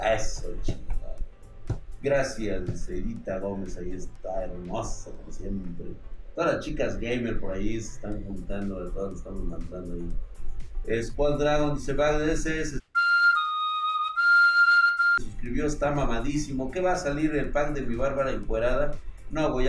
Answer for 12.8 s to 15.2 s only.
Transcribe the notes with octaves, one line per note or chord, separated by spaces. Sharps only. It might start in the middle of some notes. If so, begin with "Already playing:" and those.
F6
D#6
F6
F6